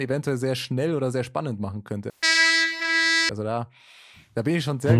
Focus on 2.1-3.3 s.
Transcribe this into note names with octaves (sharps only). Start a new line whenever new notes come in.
E4
E4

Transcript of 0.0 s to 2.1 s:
eventuell sehr schnell oder sehr spannend machen könnte.